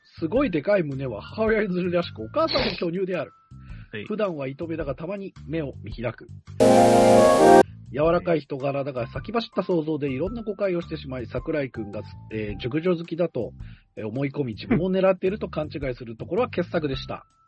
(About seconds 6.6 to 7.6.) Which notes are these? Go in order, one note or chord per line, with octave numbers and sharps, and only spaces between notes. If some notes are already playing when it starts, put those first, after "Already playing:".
Already playing: A#2 G#3 C4
G5
F5
G5
F5
C#5
F3 A#3 D#4 G4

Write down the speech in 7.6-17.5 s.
柔らかい人柄だが先走った想像でいろんな誤解をしてしまい、桜井くんが、えー熟女好きだと思い込み自分を狙っていると勘違いするところは傑作でした。